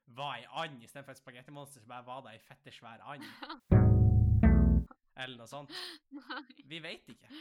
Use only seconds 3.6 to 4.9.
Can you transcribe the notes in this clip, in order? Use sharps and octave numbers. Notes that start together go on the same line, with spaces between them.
D1 G#2 B2 F#3
B1 E2 A3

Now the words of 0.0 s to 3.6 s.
var ei and istedenfor et spagettimonster, så bare var det ei fette svær and.